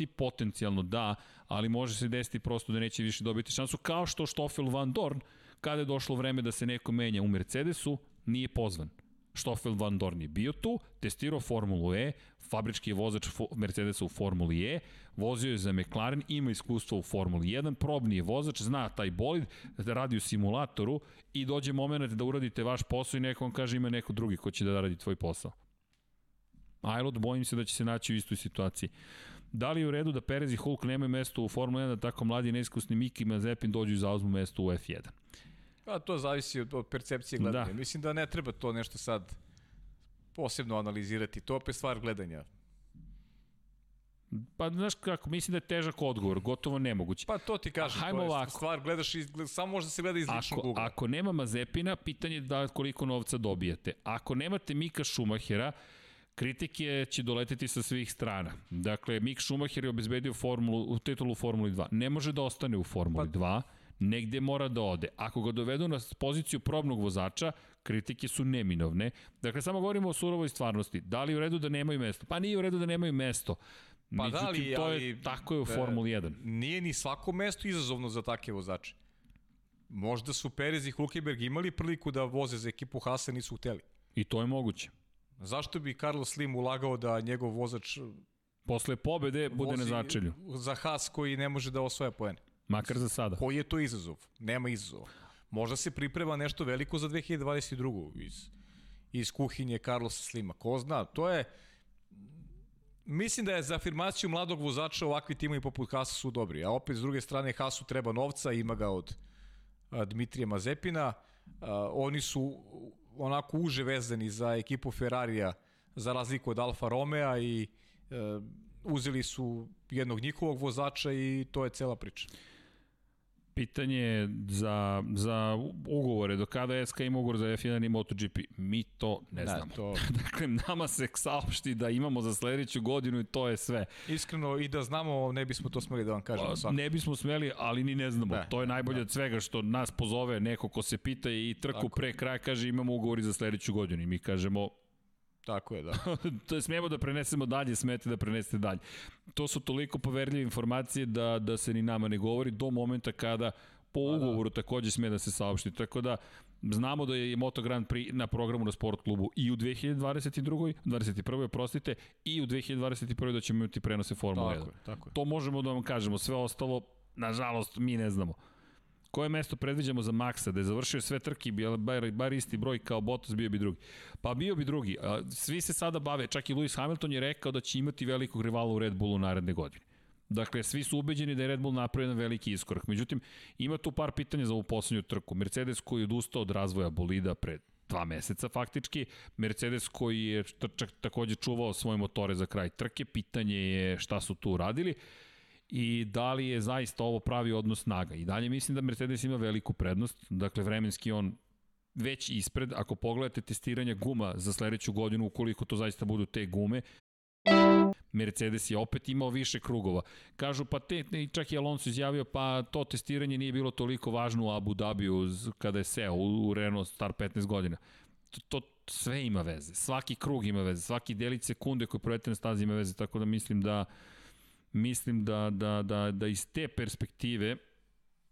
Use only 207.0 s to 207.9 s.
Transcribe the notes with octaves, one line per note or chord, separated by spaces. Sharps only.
G3 E4 E5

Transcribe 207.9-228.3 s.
Mercedes je opet imao više krugova. Kažu, pa te, čak i Alonso izjavio, pa to testiranje nije bilo toliko važno u Abu Dhabiju kada je seo u, u Renault star 15 godina. To, to sve ima veze, svaki krug ima veze, svaki delić sekunde koji provedete na stazi ima veze, tako da mislim da mislim da, da, da, da iz te perspektive